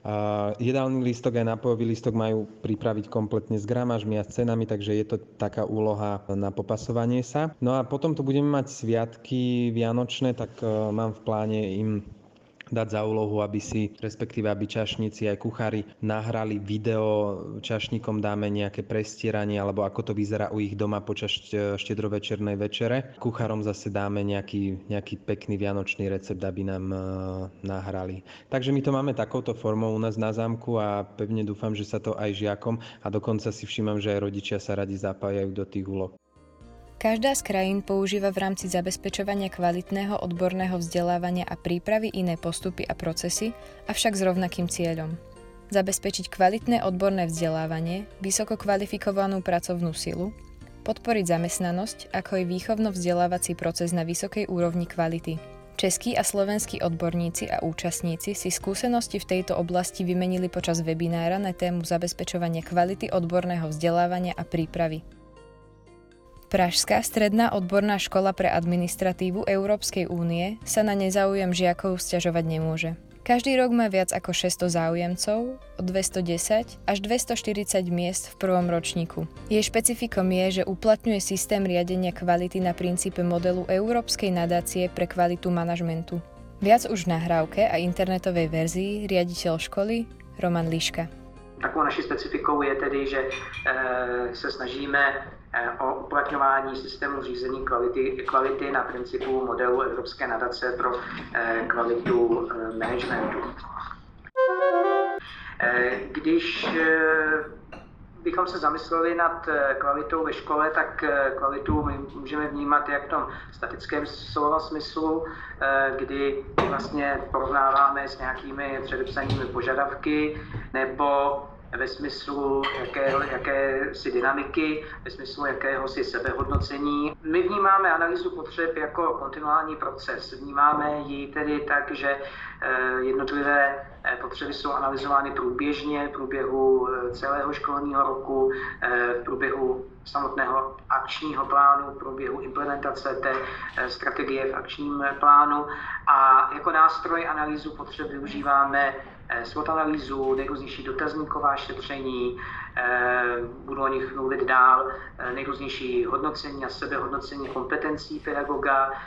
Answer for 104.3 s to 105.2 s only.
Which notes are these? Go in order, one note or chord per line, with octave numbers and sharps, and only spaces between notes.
C5
F#4
C#5
F4
G4